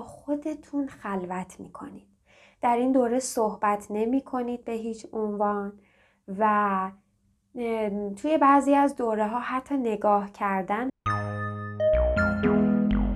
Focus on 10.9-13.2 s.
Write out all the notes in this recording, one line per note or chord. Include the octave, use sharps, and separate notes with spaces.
G#2 D#6 A6
D#5
B1
F2 G#3 F6 A6
E3 G#3 B3 G#4
G1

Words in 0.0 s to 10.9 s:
خودتون خلوت می‌کنید. در این دوره صحبت نمی کنید به هیچ عنوان و توی بعضی از دوره ها حتی نگاه کردن